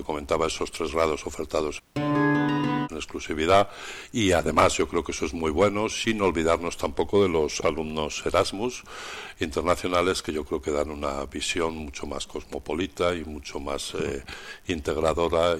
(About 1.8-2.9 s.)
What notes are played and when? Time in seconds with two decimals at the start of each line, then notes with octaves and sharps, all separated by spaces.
1.96 D3
2.15 G#4
2.35 B3
2.49 A#5
2.64 B3